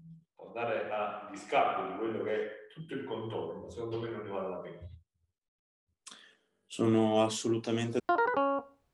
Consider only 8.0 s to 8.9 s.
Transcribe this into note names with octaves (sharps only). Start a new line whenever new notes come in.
F4
A#4
B4
C#4